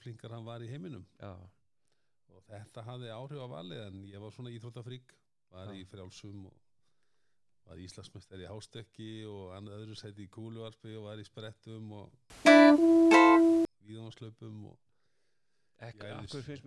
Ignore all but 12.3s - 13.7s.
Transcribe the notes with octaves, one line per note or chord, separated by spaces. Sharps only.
D4 E4 B4 D5
E4
A4 C5 F5 B5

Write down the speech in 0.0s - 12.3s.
flinkar hann var í heiminum. Já, og þetta hafði áhrif á valið en ég var svona íþróttafrík var í frjálsum og var Íslandsmestari í hástökki og annað öðru sæti í kúluvarpi og var í sprettum og